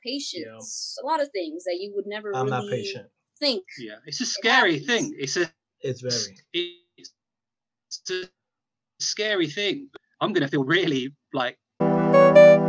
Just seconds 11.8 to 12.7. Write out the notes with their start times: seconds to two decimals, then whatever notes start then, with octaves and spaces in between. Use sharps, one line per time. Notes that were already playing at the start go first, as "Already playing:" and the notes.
Already playing: E3 G3 B3
12.13 C#5
12.36 D5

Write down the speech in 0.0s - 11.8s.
Patience, a lot of things that you would never I'm really not patient. think. Yeah, it's a scary it thing. It's a it's very it's, it's a scary thing. I'm gonna feel really like